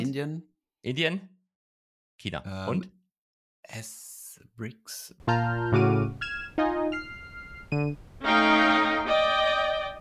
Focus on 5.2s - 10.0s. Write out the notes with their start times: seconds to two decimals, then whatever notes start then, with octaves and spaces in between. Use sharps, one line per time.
5.27 A#2 F4 A5 A#5 F6 G6
5.72 A2 C#3 F#4 D6 F6 D#7
6.21 F6 G#6 E7
6.58 D#4 F4 D#5 G#5
6.92 F6 C7
7.72 D3 D#7
8.24 A3 C#4 D#4 F5 G5
9.07 D5 D#5 G5